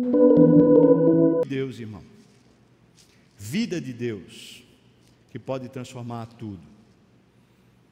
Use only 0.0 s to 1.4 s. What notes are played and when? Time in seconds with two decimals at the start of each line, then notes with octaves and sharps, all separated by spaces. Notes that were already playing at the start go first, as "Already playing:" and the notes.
Already playing: B3
0.13 D4 B4
0.30 A#4
0.37 E3 B4
0.60 E3 B4
0.76 A#4
0.83 C#4 B4
1.07 E4